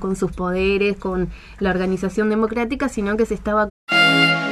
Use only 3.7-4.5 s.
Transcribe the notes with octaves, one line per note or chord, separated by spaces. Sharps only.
E3 G#3 C#4 F5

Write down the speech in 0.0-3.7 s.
con sus poderes, con la organización democrática, sino que se estaba